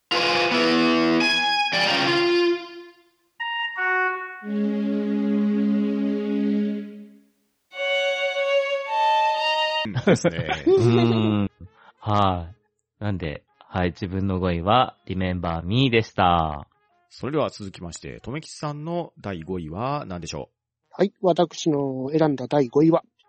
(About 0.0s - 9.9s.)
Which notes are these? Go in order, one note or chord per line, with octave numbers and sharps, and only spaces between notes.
F4 B4 C5 G#5
B3 E4
G#5
F2 D5 G5
C#3 C#4 F4 G5 A#5
F4
A#5
F#4
G#3 C#4
C#5 F#5
C#5
D#5 A5
D#5 A#5